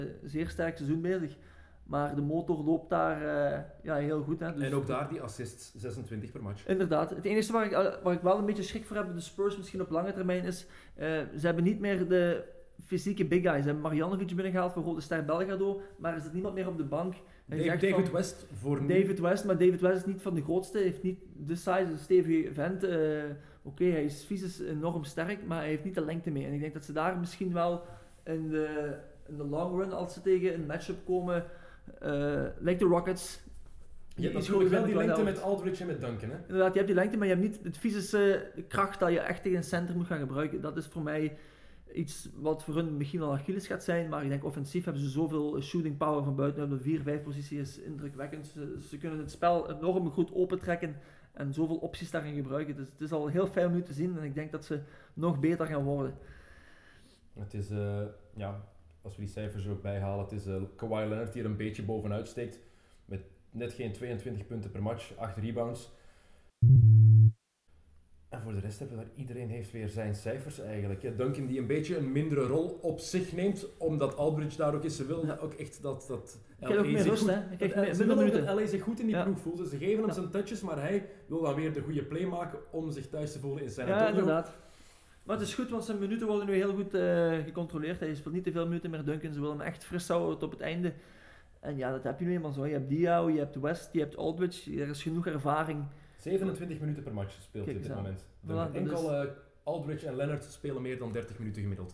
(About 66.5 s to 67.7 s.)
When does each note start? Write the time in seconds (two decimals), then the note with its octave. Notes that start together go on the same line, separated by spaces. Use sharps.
66.62 A#2
66.69 C3
66.76 A#2
66.82 A2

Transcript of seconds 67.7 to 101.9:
En voor de rest hebben we daar, iedereen heeft weer zijn cijfers eigenlijk. Hè. Duncan die een beetje een mindere rol op zich neemt, omdat Aldridge daar ook is. Ze willen Ja. ook echt dat, dat meer zich rust, goed- hè. Ik krijg dat- meer- ze willen dat LA zich goed in die Ja. ploeg voelt. Dus ze geven hem Ja. zijn touches, maar hij wil dan weer de goede play maken om zich thuis te voelen in San Ja, inderdaad. Maar het is goed, want zijn minuten worden nu heel goed eh, gecontroleerd. Hij speelt niet te veel minuten meer Duncan. Ze willen hem echt fris houden tot op het einde. En ja, dat heb je nu eenmaal zo. Je hebt Diao, je hebt West, je hebt Aldridge. Er is genoeg ervaring. 27 minuten per match speelt hij op dit aan. moment. Voilà, dat Enkel eh, Aldridge en Leonard spelen meer dan 30 minuten gemiddeld.